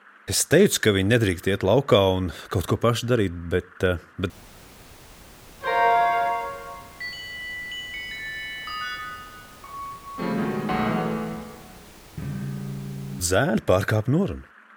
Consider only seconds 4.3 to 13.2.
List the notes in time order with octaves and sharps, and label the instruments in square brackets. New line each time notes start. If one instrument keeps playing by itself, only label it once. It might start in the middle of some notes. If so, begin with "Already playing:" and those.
[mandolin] A#4 C5 [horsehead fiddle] C#5 F5
[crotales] B6
F#7
F#7
C#7
A6
D#6
F#6
[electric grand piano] C#6
C#3 F3 G3 A3 C4
B2 D#3 G#3 G#4
B1 A3 G#4 F#5
E3 A3
[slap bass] C#3 G3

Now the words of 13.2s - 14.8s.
zēni pārkāpa norunu.